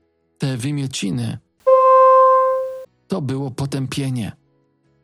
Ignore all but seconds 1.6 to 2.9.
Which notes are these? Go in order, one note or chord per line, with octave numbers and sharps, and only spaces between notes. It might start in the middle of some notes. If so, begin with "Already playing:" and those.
C5